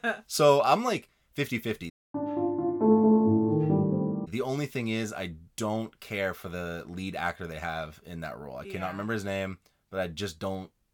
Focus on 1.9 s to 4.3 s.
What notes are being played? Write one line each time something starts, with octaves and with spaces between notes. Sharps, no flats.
D4
F4
F4
A3
A3
A2
D#3
G3
C4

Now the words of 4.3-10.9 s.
The only thing is, I don't care for the lead actor they have in that role. I Yeah. cannot remember his name, but I just don't